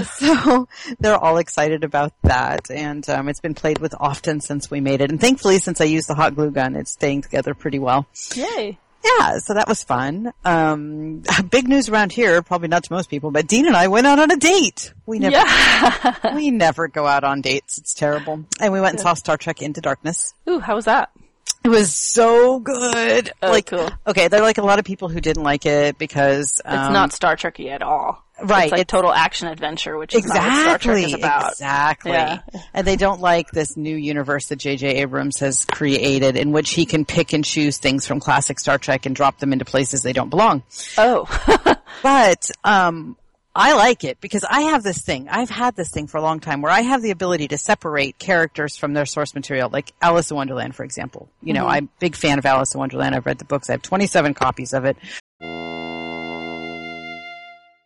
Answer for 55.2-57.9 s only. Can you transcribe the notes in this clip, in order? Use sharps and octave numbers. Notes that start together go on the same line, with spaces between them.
E2 F5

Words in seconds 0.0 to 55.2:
So they're all excited about that, and um, it's been played with often since we made it. And thankfully, since I used the hot glue gun, it's staying together pretty well. Yay. Yeah, so that was fun. Um, big news around here, probably not to most people, but Dean and I went out on a date. We never, Yeah. we never go out on dates. It's terrible. And we went and saw Star Trek Into Darkness. Ooh, how was that? It was so good. Oh, like, cool. okay, there are like a lot of people who didn't like it because It's um, not Star Trekky at all. Right. It's like it's- total action adventure, which is not what Star Trek Exactly. is about. Exactly. Yeah. And they don't like this new universe that J.J. Abrams has created in which he can pick and choose things from classic Star Trek and drop them into places they don't belong. Oh. But, um, I like it because I have this thing. I've had this thing for a long time where I have the ability to separate characters from their source material, like Alice in Wonderland, for example. You know, I'm a big fan of Alice in Wonderland. I've read the books. I have 27 copies of it.